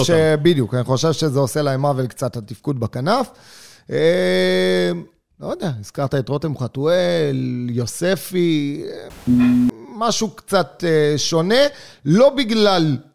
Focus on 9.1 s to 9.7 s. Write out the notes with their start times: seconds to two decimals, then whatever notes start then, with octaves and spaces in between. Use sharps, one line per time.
9.27 B2